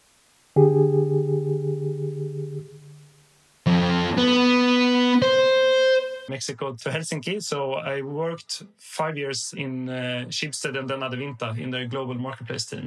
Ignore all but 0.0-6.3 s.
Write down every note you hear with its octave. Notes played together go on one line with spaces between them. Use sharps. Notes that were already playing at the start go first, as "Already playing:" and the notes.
D3 G4 G#4
F2
B3
C5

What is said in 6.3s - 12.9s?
Mexico to Helsinki. So I worked five years in uh, and then Adevinta in the global marketplace team.